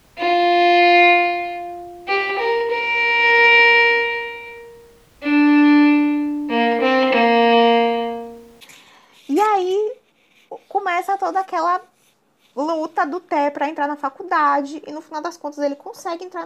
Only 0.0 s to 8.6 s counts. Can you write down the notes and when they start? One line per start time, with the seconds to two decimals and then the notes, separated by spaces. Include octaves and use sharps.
0.19 F4
2.07 G4
2.39 A#4
2.70 A#4
5.23 D4
6.49 A#3
6.81 C4
7.12 A#3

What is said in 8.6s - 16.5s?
E aí começa toda aquela luta do Té para entrar na faculdade e no final das contas ele consegue entrar